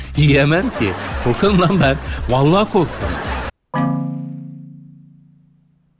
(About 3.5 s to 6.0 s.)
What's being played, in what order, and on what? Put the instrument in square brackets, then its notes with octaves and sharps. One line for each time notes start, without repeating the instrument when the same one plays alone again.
[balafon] D3 F3 A#3 C4 F5 D6